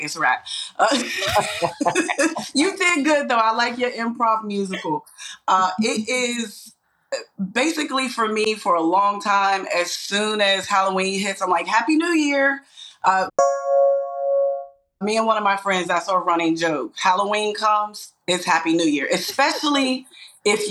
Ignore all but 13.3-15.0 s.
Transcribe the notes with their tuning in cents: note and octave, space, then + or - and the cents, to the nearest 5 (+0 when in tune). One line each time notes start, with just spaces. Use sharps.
C#5 +0 F5 +0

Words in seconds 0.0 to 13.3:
it's a. Uh, you did good though. I like your improv musical. Uh, it is basically for me for a long time. As soon as Halloween hits, I'm like, Happy New Year. Uh,